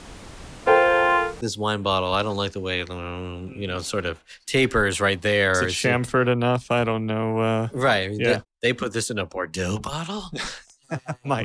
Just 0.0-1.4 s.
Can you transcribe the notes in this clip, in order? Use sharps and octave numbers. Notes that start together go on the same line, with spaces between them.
F4 A4 A#4 C5 G5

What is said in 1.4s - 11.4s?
this wine bottle, I don't like the way, it, you know, sort of tapers right there. Is it it's- chamfered enough? I don't know. Uh, Right. Yeah. They, they put this in a Bordeaux bottle? my